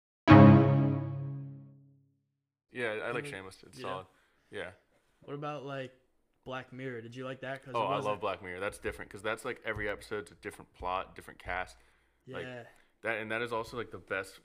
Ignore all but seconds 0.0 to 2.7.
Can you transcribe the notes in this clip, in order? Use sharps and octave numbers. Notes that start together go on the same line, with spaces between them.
G#2 C#3 C#4 D#4 E4